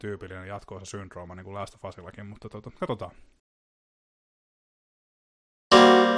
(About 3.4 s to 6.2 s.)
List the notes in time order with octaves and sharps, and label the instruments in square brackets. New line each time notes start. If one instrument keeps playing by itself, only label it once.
[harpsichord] G3 A#3 C4 [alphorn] F#4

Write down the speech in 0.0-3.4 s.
tyypillinen jatkoosa syndrooma, niin kuin Last of Usillakin, mutta tota, katsotaan.